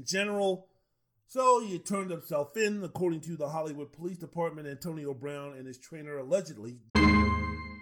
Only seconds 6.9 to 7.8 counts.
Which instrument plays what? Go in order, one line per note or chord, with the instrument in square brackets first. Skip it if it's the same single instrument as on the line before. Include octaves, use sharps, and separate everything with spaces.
[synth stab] D#2 G#2 G#3 C5 C6 C7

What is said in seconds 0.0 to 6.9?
general. So he turned himself in. According to the Hollywood Police Department, Antonio Brown and his trainer allegedly